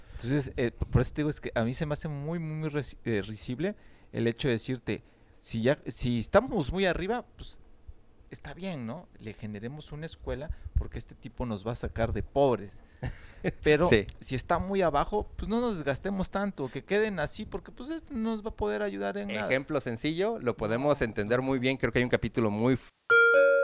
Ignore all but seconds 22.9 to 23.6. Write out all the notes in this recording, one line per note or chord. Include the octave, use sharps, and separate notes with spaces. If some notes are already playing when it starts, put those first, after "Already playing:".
A#4 F6
C#5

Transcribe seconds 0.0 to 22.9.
Entonces, eh, por eso te digo, es que a mí se me hace muy, muy eh, risible el hecho de decirte, si ya, si estamos muy arriba, pues está bien, ¿no? Le generemos una escuela porque este tipo nos va a sacar de pobres. Pero sí. si está muy abajo, pues no nos desgastemos tanto, que queden así porque pues esto nos va a poder ayudar en Ejemplo nada. sencillo, lo podemos entender muy bien, creo que hay un capítulo muy